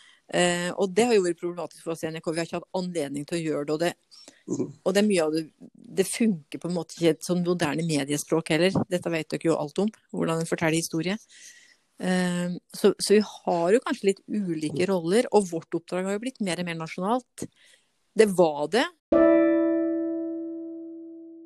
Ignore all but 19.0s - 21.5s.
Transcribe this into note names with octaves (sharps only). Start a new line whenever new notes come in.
E4 D5 E5